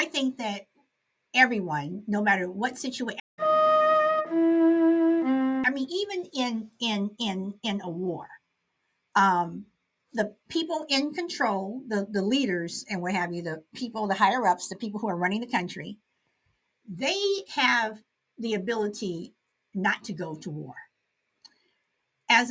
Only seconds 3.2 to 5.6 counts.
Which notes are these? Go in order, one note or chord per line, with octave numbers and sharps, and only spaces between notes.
D#5
E4
C4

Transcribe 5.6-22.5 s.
I mean, even in in in in a war, um, the people in control, the the leaders and what have you, the people, the higher ups, the people who are running the country, they have the ability not to go to war. As